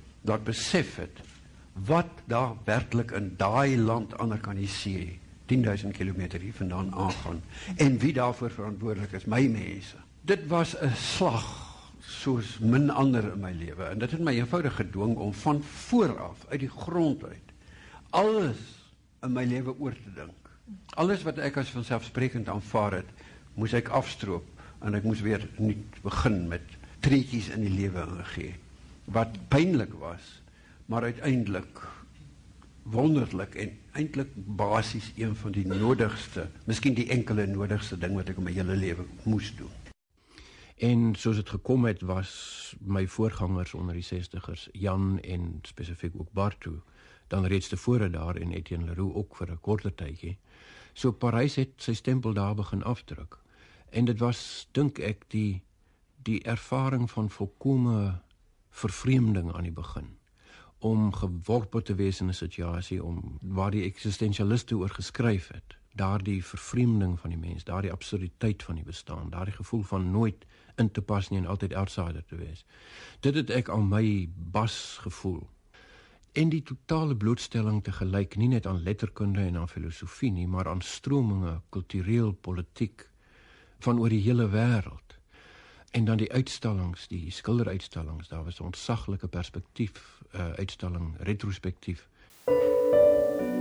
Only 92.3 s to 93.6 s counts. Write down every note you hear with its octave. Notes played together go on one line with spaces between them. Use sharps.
D4 A4 B4 C#5
D5
F#3 B3 D4 F#4